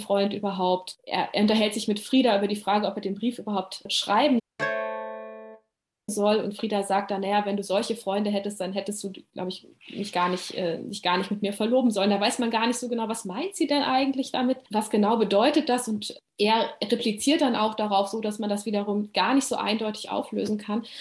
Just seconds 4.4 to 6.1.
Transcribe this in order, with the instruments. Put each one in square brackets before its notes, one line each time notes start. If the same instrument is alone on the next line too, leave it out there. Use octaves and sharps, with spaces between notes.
[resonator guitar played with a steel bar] A3 C5 C#5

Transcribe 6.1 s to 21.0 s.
soll. Und Frieda sagt dann, naja, wenn du solche Freunde hättest, dann hättest du, glaube ich, mich gar nicht, äh, dich gar nicht mit mir verloben sollen. Da weiß man gar nicht so genau, was meint sie denn eigentlich damit? Was genau bedeutet das? Und er repliziert dann auch darauf, so dass man das wiederum gar nicht so eindeutig auflösen kann.